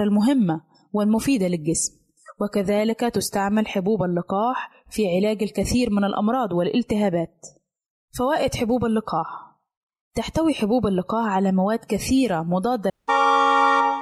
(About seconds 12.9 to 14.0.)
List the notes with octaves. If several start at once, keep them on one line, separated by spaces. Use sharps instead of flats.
C#4 A#4 A#5 D6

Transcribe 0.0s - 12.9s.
المهمة والمفيدة للجسم. وكذلك تستعمل حبوب اللقاح في علاج الكثير من الأمراض والالتهابات. فوائد حبوب اللقاح. تحتوي حبوب اللقاح على مواد كثيرة مضادة